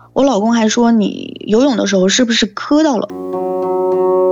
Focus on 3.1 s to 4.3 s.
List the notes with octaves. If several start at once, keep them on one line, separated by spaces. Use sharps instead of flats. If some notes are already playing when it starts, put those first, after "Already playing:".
Already playing: F#2
F#3
F#3
F#3